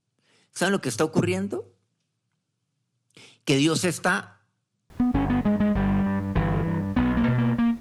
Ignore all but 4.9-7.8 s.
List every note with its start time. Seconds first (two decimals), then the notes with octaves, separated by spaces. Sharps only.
5.00 B3
5.14 G1 C#4
5.30 B3
5.45 G2 G#3
5.60 G#3
5.75 G1 G3
6.06 G2
6.35 G1 E3
6.66 G2
6.96 B1 B3
7.17 A#3
7.28 B2
7.38 A#3
7.58 A#3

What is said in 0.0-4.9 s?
¿Saben lo que está ocurriendo? Que Dios está